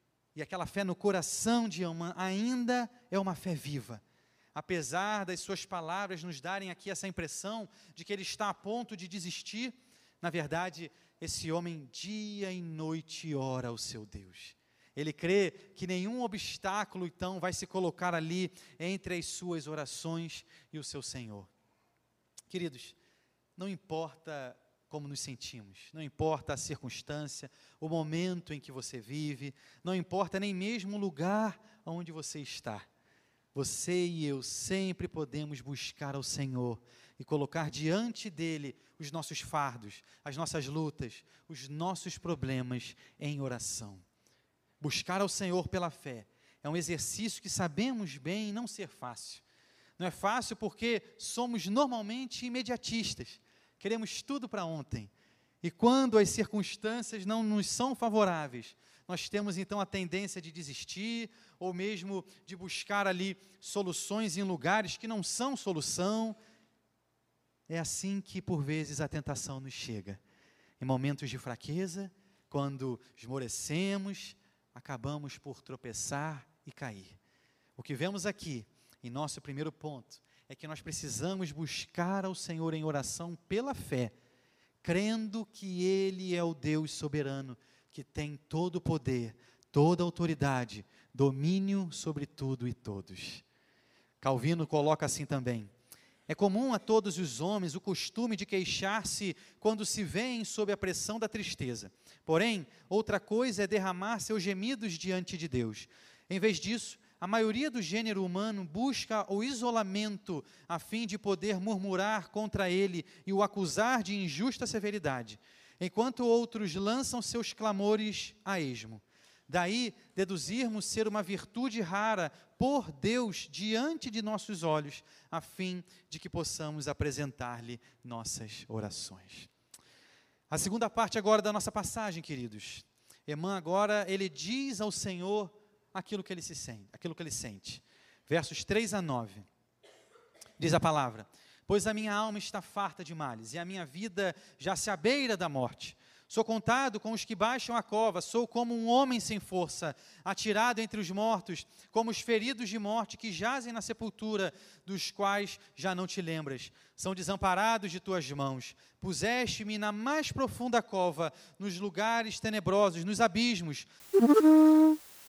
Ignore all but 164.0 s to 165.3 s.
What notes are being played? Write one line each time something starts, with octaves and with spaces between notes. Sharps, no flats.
G4
A#3
D4
A4
D#4